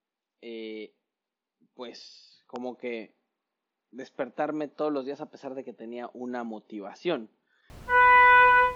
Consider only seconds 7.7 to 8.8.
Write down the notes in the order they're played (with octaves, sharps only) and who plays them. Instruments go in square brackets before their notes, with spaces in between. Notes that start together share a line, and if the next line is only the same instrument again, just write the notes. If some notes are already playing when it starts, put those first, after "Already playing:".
[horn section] B4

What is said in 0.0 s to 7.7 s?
eh, pues como que despertarme todos los días a pesar de que tenía una motivación.